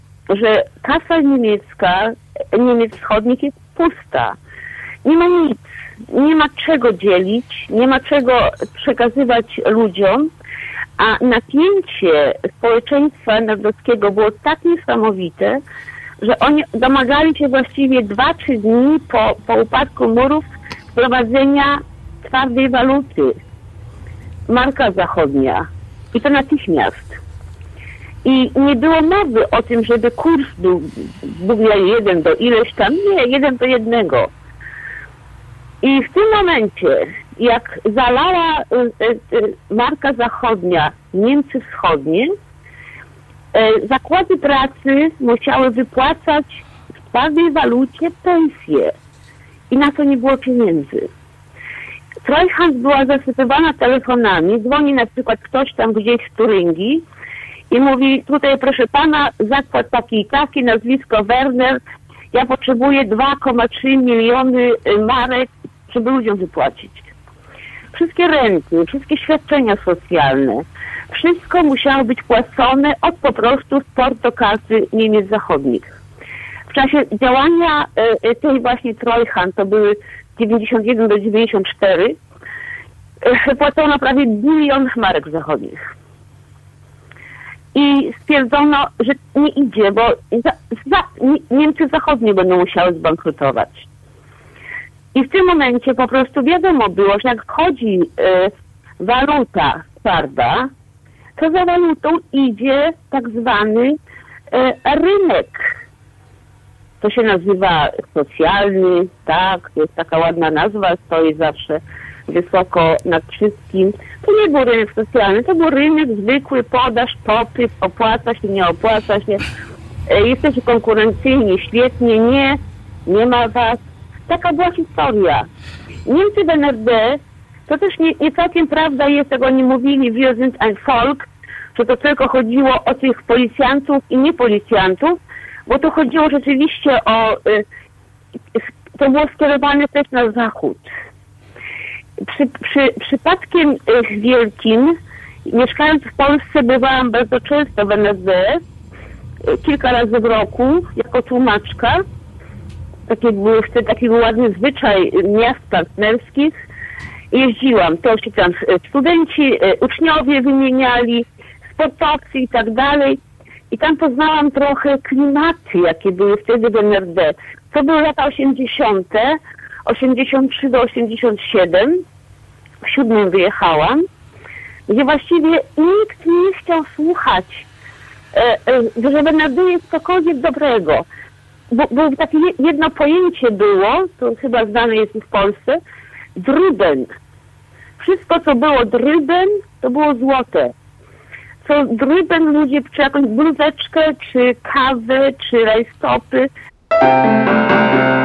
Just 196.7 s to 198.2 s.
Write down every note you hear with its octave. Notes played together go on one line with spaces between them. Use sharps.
E5
C3 G5
A3
C2
C2
C3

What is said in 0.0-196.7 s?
że kasa niemiecka, Niemiec wschodnich jest pusta. Nie ma nic, nie ma czego dzielić, nie ma czego przekazywać ludziom, a napięcie społeczeństwa narodowskiego było tak niesamowite, że oni domagali się właściwie 2-3 dni po, po upadku murów wprowadzenia twardej waluty, marka zachodnia. I to natychmiast. I nie było mowy o tym, żeby kurs był, był jeden do ileś tam. Nie, jeden do jednego. I w tym momencie, jak zalała y, y, y, marka zachodnia Niemcy wschodnie, y, zakłady pracy musiały wypłacać w twardej walucie pensje. I na to nie było pieniędzy. Trojhand była zasypywana telefonami, dzwoni na przykład ktoś tam gdzieś z Turyngii i mówi, tutaj proszę pana, zakład taki i taki, nazwisko Werner, ja potrzebuję 2,3 miliony y, marek, żeby ludziom wypłacić. Wszystkie renty, wszystkie świadczenia socjalne, wszystko musiało być płacone od po prostu z portokasy Niemiec Zachodnich. W czasie działania y, y, tej właśnie Trojhan, to były 91 do 94, y, płacono prawie bilion marek zachodnich. I stwierdzono, że nie idzie, bo za, za, Nie- Niemcy zachodnie będą musiały zbankrutować. I w tym momencie po prostu wiadomo było, że jak wchodzi e, waluta twarda, to za walutą idzie tak zwany e, rynek. To się nazywa socjalny, tak, jest taka ładna nazwa, stoi zawsze wysoko nad wszystkim. To nie był rynek socjalny, to był rynek zwykły, podaż, popyt, opłaca się, nie opłaca się. E, Jesteście konkurencyjni, świetnie, nie, nie ma was. Taka była historia. Niemcy w NRD, to też nie, nie całkiem prawda jest, jak oni mówili, wir sind ein Volk, że to tylko chodziło o tych policjantów i nie policjantów, bo to chodziło rzeczywiście o, y, to było skierowane też na zachód. Przy, przy, przypadkiem y, wielkim, mieszkając w Polsce, bywałam bardzo często w NSD, y, kilka razy w roku, jako tłumaczka. Takie były wtedy taki był ładny zwyczaj miast partnerskich. Jeździłam, to się tam y, studenci, uczniowie wymieniali, sportowcy i tak dalej. i tam poznałam trochę klimaty, jakie były wtedy w NRD. To były lata 80., 83 do 87. W siódmym wyjechałam, gdzie właściwie nikt nie chciał słuchać, e, e, że w NRD jest cokolwiek dobrego. Bo, bo takie je- jedno pojęcie było, to chyba znane jest w Polsce, dryben. Wszystko, co było dryben, to było złote co dryben ludzie, czy jakąś bluzeczkę, czy kawę, czy rajstopy,